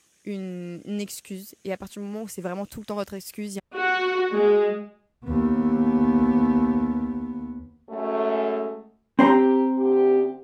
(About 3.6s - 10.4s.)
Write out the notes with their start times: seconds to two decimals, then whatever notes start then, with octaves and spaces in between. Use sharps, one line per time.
3.75 F#4
4.32 G#3
5.25 D#2 B3
7.90 F#2 G#3 A3
9.19 C4 G4 C5 A#5
9.77 D2 G4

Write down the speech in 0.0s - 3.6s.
une, excuse? Et à partir du moment où c'est vraiment tout le temps votre excuse, il y